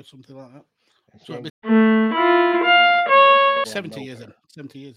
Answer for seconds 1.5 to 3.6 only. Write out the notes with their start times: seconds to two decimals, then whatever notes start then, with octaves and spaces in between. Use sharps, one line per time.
1.66 A3
2.14 E4 F4
2.64 F5
3.09 C#5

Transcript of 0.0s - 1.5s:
something like that. So it'll be